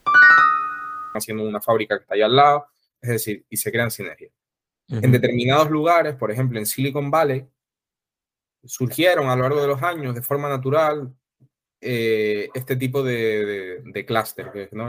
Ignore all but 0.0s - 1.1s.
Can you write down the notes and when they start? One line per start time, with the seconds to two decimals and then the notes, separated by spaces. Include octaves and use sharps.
0.06 D6
0.14 F#6
0.22 A#6
0.30 E6
0.38 D#6